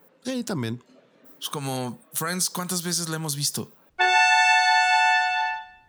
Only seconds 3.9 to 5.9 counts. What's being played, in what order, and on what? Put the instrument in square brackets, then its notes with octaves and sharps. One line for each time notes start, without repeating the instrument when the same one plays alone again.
[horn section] F#5 A5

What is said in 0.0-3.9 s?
Sí, también. Es como Friends, ¿cuántas veces la hemos visto?